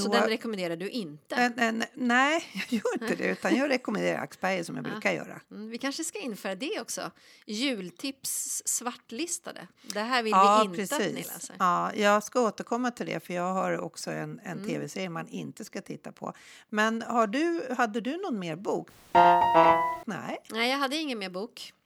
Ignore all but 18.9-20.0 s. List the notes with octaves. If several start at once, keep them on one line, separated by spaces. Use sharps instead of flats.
F3 A#5
A#5
E3
B5